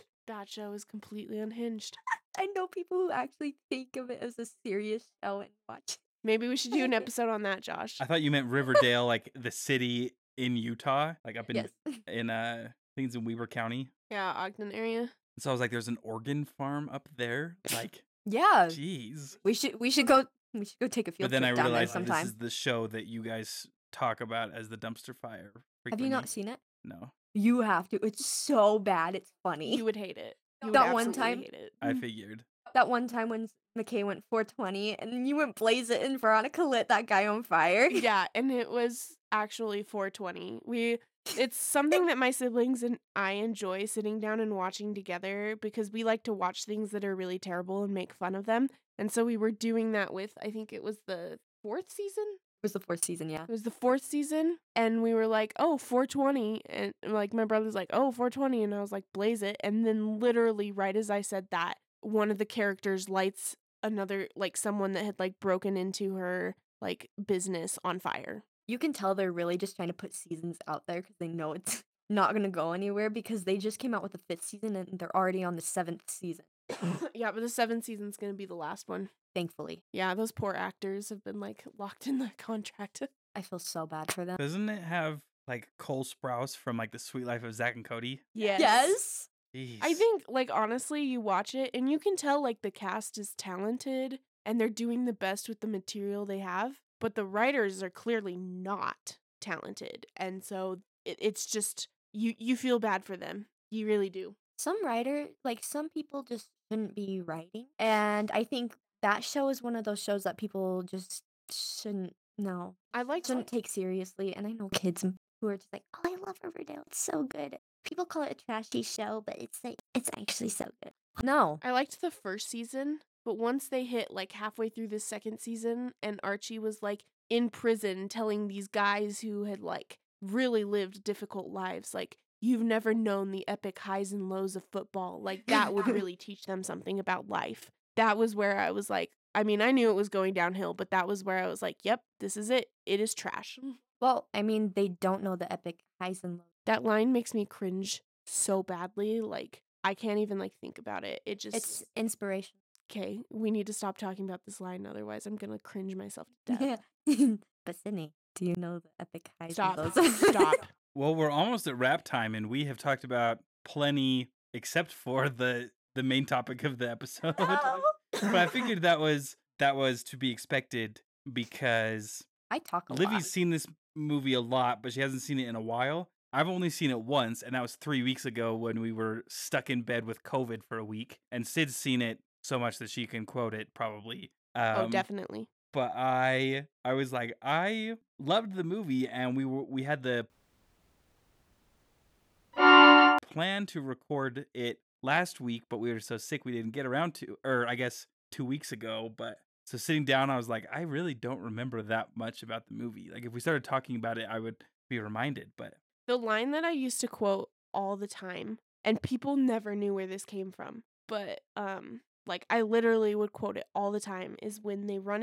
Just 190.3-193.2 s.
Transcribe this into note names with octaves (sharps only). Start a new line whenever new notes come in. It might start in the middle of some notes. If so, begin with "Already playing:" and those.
D4 F#4 D5 B5 C6 F6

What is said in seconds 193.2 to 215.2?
plan to record it last week but we were so sick we didn't get around to or I guess 2 weeks ago but so sitting down I was like I really don't remember that much about the movie. Like if we started talking about it I would be reminded but The line that I used to quote all the time, and people never knew where this came from, but um, like I literally would quote it all the time, is when they run